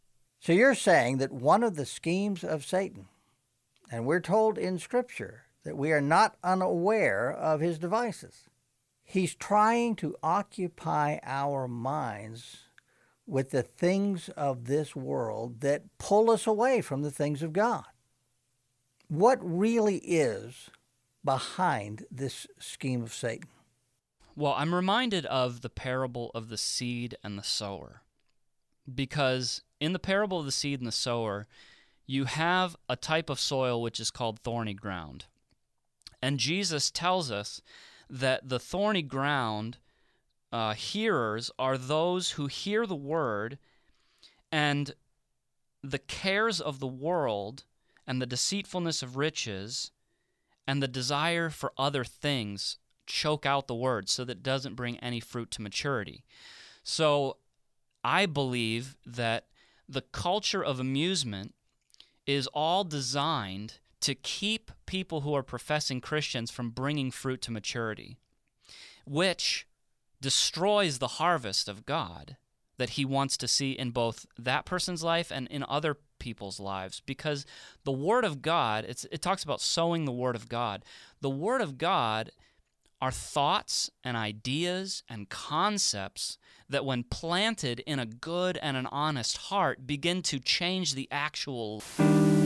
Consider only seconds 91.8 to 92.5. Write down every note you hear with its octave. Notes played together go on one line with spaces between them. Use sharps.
D#2 D#3 G3 D4